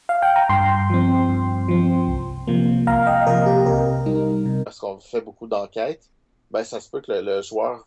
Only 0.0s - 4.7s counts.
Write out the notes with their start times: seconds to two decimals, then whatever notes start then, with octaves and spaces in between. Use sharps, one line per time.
0.09 F5
0.22 G5
0.36 A#5
0.49 G2 G5 C6
0.90 F3 C4
1.29 G2
1.68 F3 C4
2.08 C2
2.47 C3 F3 A#3
2.87 C2 F5 A#5
3.07 D#5 G5
3.27 C3 F3 A#3 A#4 D#5
3.46 G4
3.66 C3 A#4
4.06 G3 D#4
4.46 C3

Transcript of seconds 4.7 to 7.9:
est-ce qu'on fait beaucoup d'enquêtes. Ben, ça se peut que le, joueur